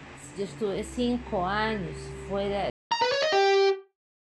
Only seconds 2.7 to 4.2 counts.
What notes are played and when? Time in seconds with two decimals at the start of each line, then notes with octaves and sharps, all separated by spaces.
2.92 A#5
3.02 B4
3.12 C#5
3.22 D#5
3.32 G4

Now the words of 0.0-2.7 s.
yo estuve cinco años fuera